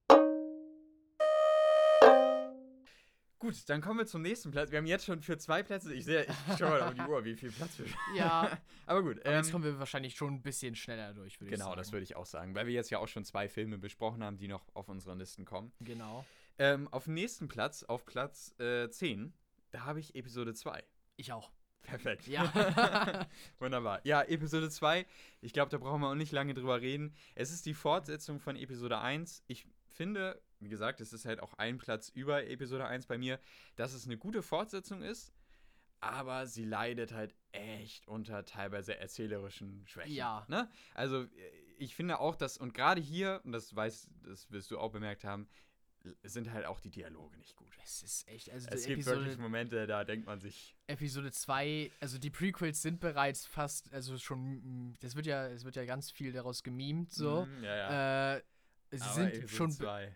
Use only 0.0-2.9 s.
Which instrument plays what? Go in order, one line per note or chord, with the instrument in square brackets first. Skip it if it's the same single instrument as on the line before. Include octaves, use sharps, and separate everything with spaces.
[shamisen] D#4 C#5
[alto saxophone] D#5
[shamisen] C4 C5 C#5